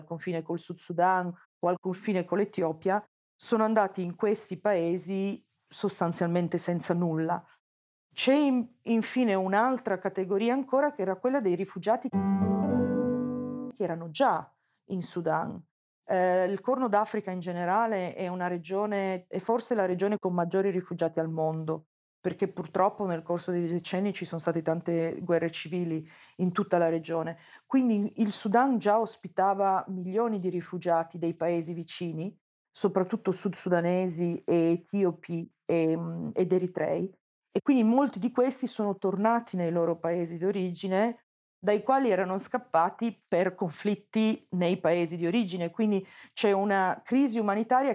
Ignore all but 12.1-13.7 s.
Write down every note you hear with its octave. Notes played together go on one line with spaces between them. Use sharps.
G2 G3
G2 A3
D4
D3 B3
D3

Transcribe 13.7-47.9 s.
che erano già in Sudan eh, il Corno d'Africa in generale è una regione, è forse la regione con maggiori rifugiati al mondo, perché purtroppo nel corso dei decenni ci sono state tante guerre civili in tutta la regione. Quindi il Sudan già ospitava milioni di rifugiati dei paesi vicini, soprattutto sud-sudanesi e etiopi e, ed eritrei, e quindi molti di questi sono tornati nei loro paesi d'origine dai quali erano scappati per conflitti nei paesi di origine. Quindi c'è una crisi umanitaria